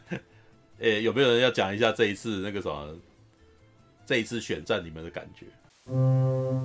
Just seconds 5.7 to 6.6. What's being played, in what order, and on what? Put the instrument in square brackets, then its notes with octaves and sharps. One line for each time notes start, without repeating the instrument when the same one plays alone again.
[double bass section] C3